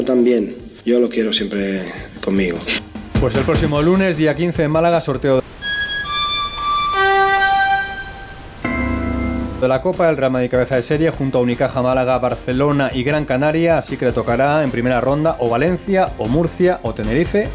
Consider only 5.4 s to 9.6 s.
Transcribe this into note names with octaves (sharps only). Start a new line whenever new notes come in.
G#6
D6
D6
G4
G5
C#2 G2 B3 E4 C5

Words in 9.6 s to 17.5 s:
de la Copa, el Real Madrid cabeza de serie junto a Unicaja Málaga, Barcelona y Gran Canaria, así que le tocará en primera ronda o Valencia, o Murcia, o Tenerife,